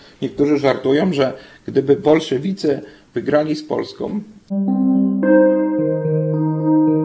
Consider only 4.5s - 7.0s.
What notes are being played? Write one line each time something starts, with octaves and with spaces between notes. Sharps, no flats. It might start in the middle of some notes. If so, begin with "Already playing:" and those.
Already playing: G3
C4
G3
D#4 C5
D#4
D#3
D#3
D#4
D#4
D#3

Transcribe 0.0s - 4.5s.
Niektórzy żartują, że gdyby bolszewicy wygrali z Polską,